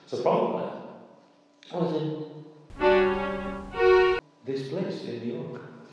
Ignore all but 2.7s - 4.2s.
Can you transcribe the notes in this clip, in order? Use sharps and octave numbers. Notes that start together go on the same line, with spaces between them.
G3 C#4 D4 F#4
F#4 A#4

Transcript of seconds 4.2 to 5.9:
this place in New York.